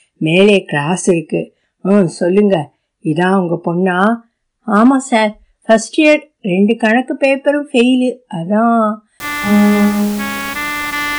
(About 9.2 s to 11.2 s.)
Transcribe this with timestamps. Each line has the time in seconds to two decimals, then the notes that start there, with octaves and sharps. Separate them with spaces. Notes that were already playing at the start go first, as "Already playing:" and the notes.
Already playing: D4
9.46 G#3
10.19 C#4
10.55 D4
10.92 D4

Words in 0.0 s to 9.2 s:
மேலே கிளாஸ் இருக்கு. ம் சொல்லுங்க. இதான் உங்க பொண்ணா? ஆமா சார் ஃபர்ஸ்ட் இயர் ரெண்டு கணக்கு பேப்பரும் ஃபெயிலு அதான்.